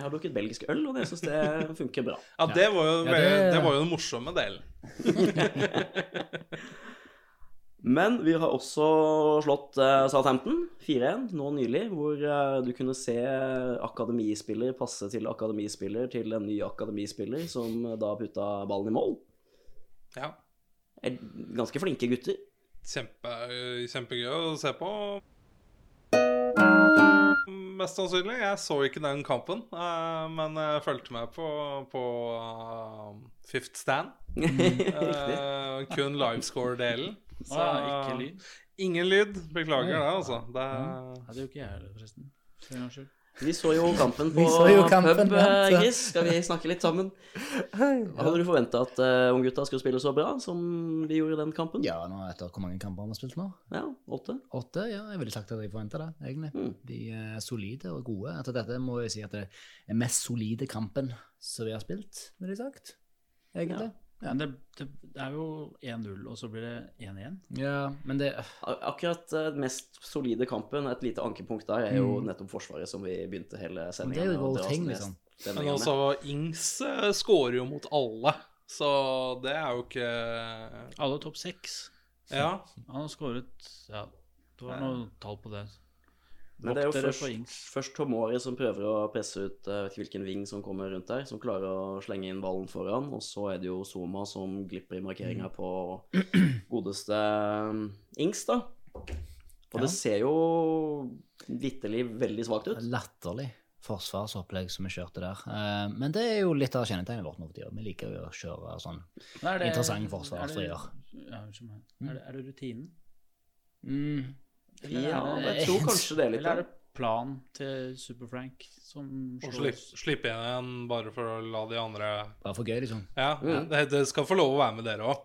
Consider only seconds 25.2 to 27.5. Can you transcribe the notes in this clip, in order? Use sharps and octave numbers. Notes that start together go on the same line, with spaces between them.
B3 D#5
F#3 G#3 D#4 F6
G3 G#3 D4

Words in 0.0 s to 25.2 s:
Jeg har drukket belgisk øl, og jeg syns det funker bra. Ja, det var jo, Ja, det- det var jo den morsomme delen. Men vi har også slått uh, Southampton 4-1 nå nylig, hvor uh, du kunne se akademispiller passe til akademispiller til en ny akademispiller, som uh, da putta ballen i mål. Ja. Er Ganske flinke gutter. Kjempe, kjempegøy å se på,